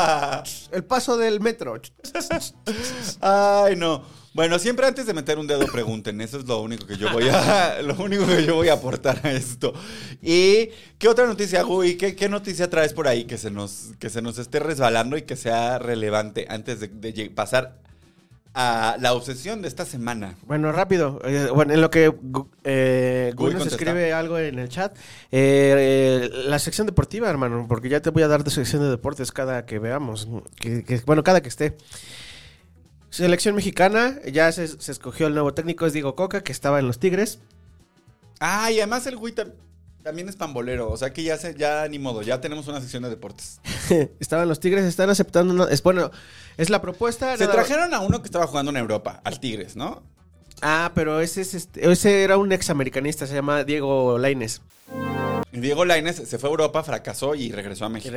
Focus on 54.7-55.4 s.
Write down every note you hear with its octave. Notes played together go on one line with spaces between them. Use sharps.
G2 D3 A#3 C4 C5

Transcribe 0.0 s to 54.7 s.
El paso del metro. Ay, no. Bueno, siempre antes de meter un dedo pregunten, eso es lo único que yo voy a lo único que yo voy a aportar a esto. ¿Y qué otra noticia, Gui? ¿Qué, qué noticia traes por ahí que se nos que se nos esté resbalando y que sea relevante antes de, pasar a la obsesión de esta semana? Bueno, rápido. eh, bueno, en lo que eh, Gui nos escribe algo en el chat. eh, eh, la sección deportiva, hermano, porque ya te voy a dar de sección de deportes cada que veamos. que- que- bueno, cada que esté. Selección mexicana, ya se, se escogió el nuevo técnico, es Diego Coca, que estaba en los Tigres. Ah, y además el tam- también es pambolero, o sea que ya se ya ni modo, ya tenemos una sección de deportes. estaba en los Tigres, están aceptando. una- es bueno, es la propuesta. Se nada- trajeron a uno que estaba jugando en Europa, al Tigres, ¿no? Ah, pero ese, es este- ese era un examericanista, se llama Diego Laines.